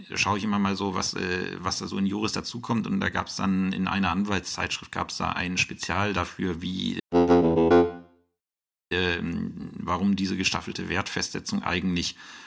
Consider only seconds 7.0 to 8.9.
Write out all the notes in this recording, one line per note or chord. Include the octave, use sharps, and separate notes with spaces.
F2
F2
E2
E2
F2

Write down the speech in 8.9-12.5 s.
äh, warum diese gestaffelte Wertfestsetzung eigentlich